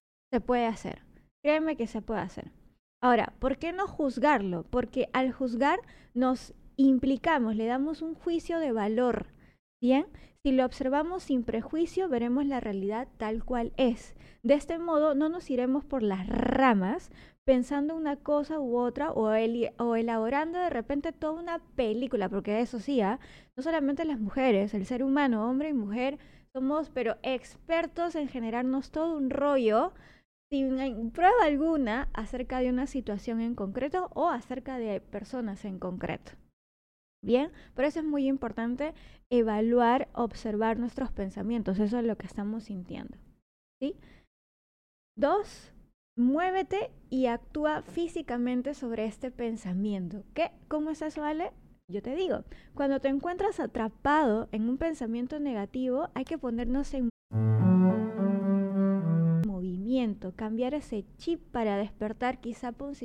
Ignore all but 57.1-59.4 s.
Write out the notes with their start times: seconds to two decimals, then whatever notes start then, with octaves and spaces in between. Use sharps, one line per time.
57.32 A2
57.61 F#3
57.90 A3
58.18 G3
58.46 G3
58.74 G3
59.03 E3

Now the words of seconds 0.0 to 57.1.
se puede hacer. Créanme que se puede hacer. Ahora, ¿por qué no juzgarlo? Porque al juzgar nos implicamos, le damos un juicio de valor. Bien, si lo observamos sin prejuicio, veremos la realidad tal cual es. De este modo, no nos iremos por las ramas, pensando una cosa u otra o, elaborando de repente toda una película, porque eso sí, ¿ah? no solamente las mujeres, el ser humano, hombre y mujer, somos pero expertos en generarnos todo un rollo sin prueba alguna acerca de una situación en concreto o acerca de personas en concreto. Bien, por eso es muy importante evaluar, observar nuestros pensamientos, eso es lo que estamos sintiendo. ¿sí? Dos, Muévete y actúa físicamente sobre este pensamiento. ¿Qué? ¿Cómo es eso, Ale? Yo te digo, cuando te encuentras atrapado en un pensamiento negativo, hay que ponernos en